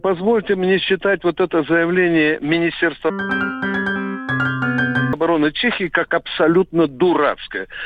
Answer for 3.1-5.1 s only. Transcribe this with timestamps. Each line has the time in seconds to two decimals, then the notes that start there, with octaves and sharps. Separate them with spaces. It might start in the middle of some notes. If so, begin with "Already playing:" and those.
Already playing: G3
3.19 G6
3.29 C4 G6
3.41 F6
3.62 G3 G6
3.74 G#6
3.86 G6
3.96 C4
4.29 C3 G#6
4.40 F6
4.45 G6
4.62 B3 F6
4.78 G6
4.95 C3 G6